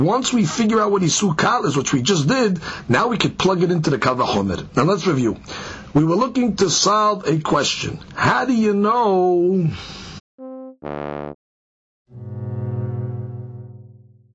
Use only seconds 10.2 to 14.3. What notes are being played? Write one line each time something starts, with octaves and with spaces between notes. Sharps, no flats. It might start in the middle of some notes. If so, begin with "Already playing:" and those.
C4
D2
G#2 B2